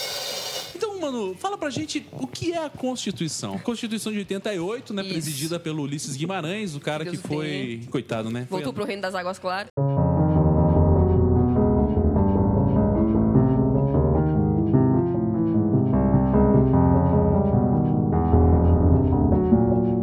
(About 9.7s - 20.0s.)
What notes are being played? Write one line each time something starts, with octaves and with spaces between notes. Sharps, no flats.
C#3
F2
D#3
D#2
F2
F1
F#3
B2
B2
C#2
D2
E1
G2
A1
C#3
C#2
A2
A1
C3
C#2
C#3
D#2
D#3
G#2
E3
C3
F3
A2
E3
G#2
C3
C2
C3
C#2
C3
F2
C#3
C#2
G3
B2
D#3
G#2
E2
E1
F2
G1
C3
D2
F#3
A#2
F#3